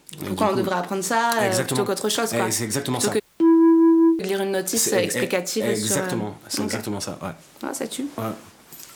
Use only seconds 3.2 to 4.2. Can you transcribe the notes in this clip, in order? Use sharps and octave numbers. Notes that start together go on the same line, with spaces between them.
E4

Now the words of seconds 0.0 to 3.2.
Pourquoi on coup- devrait apprendre ça euh, Exactement. plutôt qu'autre chose quoi Eh, C'est exactement Plutôt ça.